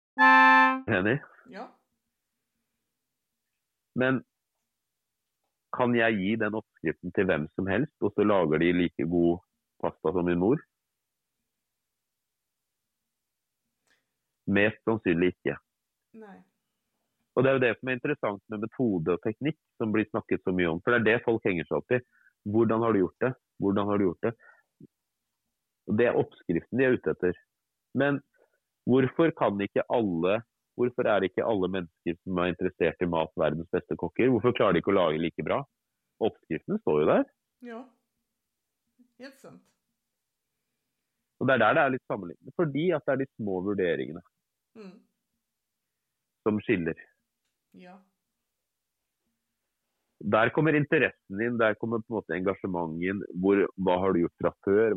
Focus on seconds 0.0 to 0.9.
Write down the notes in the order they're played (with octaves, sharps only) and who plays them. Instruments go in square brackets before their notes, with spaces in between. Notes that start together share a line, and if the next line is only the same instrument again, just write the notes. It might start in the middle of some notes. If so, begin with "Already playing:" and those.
[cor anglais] C4 [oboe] A5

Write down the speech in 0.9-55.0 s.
du enig? Ja. Men kan jeg gi den oppskriften til hvem som helst, og så lager de like god pasta som min mor? Mest sannsynlig ikke. Nei. Og Det er jo det som er interessant med metode og teknikk, som blir snakket så mye om. For det er det folk henger seg opp i. Hvordan har du gjort det? Hvordan har du gjort det? Og Det er oppskriften de er ute etter. Men hvorfor kan ikke alle Hvorfor er ikke alle mennesker som er interessert i mat, verdens beste kokker? Hvorfor klarer de ikke å lage like bra? Oppskriften står jo der. Ja. Helt sant. Og Det er der det er litt sammenlignende. Fordi at det er de små vurderingene Mm. som skiller. Ja. Der kommer interessen inn, der kommer på en måte engasjementet inn. Hvor, hva har du gjort fra før,